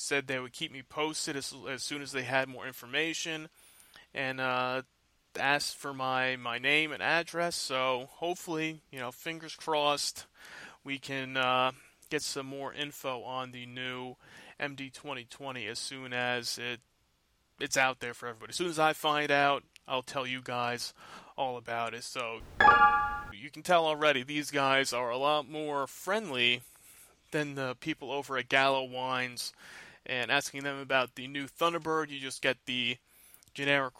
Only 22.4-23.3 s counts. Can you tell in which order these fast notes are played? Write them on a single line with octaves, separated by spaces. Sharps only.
G#6 G#5 D6 F6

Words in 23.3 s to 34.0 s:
you can tell already these guys are a lot more friendly than the people over at Gallo Wines. And asking them about the new Thunderbird, you just get the generic